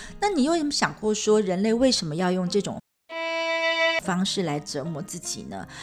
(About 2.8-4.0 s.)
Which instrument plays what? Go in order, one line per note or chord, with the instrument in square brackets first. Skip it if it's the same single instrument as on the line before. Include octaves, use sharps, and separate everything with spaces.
[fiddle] E4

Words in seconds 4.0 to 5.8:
方式来折磨自己呢？